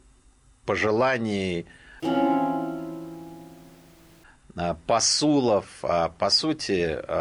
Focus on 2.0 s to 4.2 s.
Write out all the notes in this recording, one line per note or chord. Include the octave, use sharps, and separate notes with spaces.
E3 F3 C4 C#4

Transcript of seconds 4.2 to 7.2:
а, посулов. А, по сути,